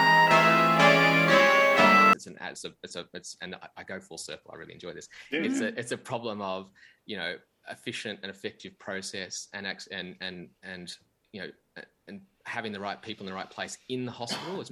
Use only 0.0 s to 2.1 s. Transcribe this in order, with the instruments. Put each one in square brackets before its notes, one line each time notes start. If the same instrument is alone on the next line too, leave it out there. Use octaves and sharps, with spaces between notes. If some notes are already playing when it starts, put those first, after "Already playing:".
Already playing: [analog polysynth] E3 G#3 C4 [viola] A#5
[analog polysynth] E3 A3 C4 F4 G#4 [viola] E5
[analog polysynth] E3 G#3 C#4 F4 G#4 [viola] D5
[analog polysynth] G#3 C4 E4 G4 [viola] C#5
[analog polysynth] D3 G3 A#3 D4 F4 [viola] E5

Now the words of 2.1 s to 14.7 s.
It's an it's a it's a it's and I go full circle. I really enjoy this. Yeah. It's a it's a problem of you know efficient and effective process and and and and you know and having the right people in the right place in the hospital is